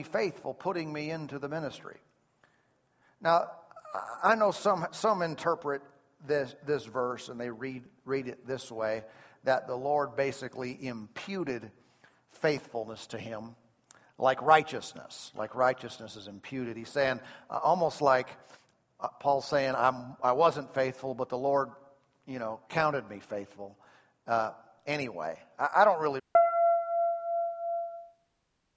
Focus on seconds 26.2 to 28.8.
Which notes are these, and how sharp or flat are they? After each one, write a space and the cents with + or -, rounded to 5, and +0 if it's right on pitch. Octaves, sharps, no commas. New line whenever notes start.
F5 -45